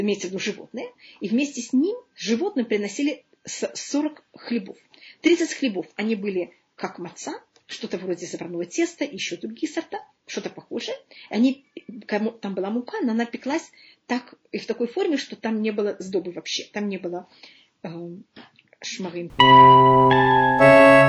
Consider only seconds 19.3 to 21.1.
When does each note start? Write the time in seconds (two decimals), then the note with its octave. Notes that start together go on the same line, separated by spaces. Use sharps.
19.40 C3 B5
20.11 G#5 A5
20.60 C#3 C#5 E5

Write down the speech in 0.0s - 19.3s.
имеется в виду животное, и вместе с ним животным приносили 40 хлебов. 30 хлебов, они были как маца, что-то вроде заварного теста, еще другие сорта, что-то похожее. Они, там была мука, но она пеклась так, и в такой форме, что там не было сдобы вообще. Там не было э, шмарим,